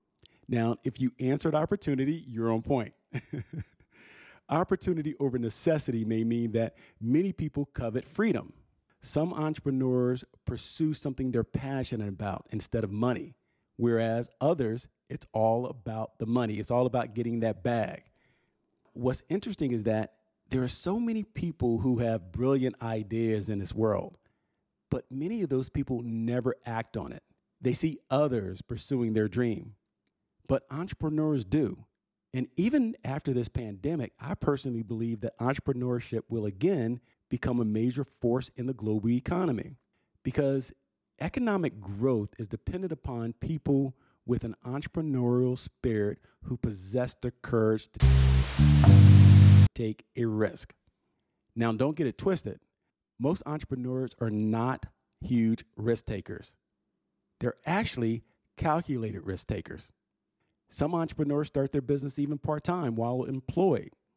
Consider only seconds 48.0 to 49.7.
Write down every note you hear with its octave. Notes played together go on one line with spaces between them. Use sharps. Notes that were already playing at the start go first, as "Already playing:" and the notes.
C2
D2
G2 A#2 D3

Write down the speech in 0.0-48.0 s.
Now, if you answered opportunity, you're on point. Opportunity over necessity may mean that many people covet freedom. Some entrepreneurs pursue something they're passionate about instead of money, whereas others, it's all about the money. It's all about getting that bag. What's interesting is that there are so many people who have brilliant ideas in this world, but many of those people never act on it. They see others pursuing their dream, but entrepreneurs do. And even after this pandemic, I personally believe that entrepreneurship will again become a major force in the global economy because economic growth is dependent upon people with an entrepreneurial spirit who possess the courage to